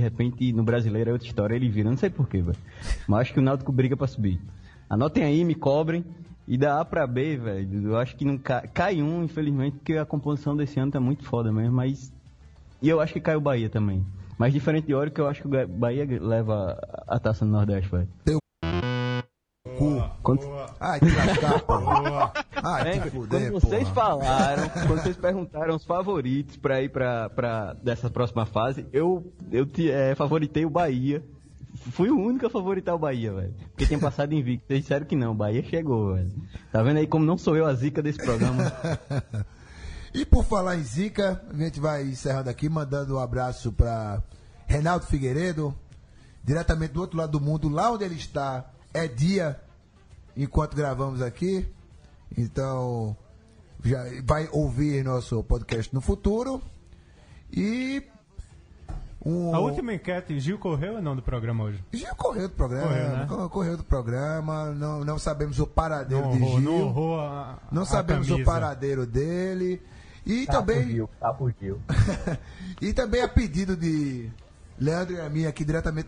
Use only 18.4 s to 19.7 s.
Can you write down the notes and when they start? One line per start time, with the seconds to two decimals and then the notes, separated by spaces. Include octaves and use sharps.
18.63 E2
18.72 F2
18.82 B2